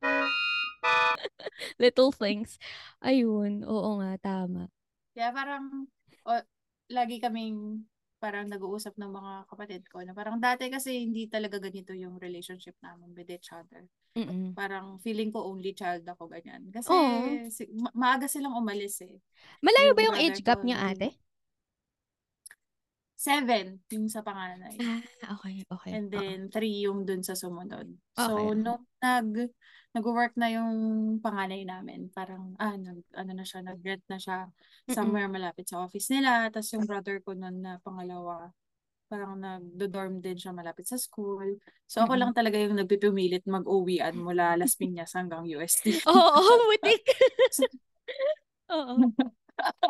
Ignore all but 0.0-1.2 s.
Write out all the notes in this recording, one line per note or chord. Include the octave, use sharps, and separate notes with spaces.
C#4 B4 D#5
D#6 F6
B4 E5 A5 D6 D#6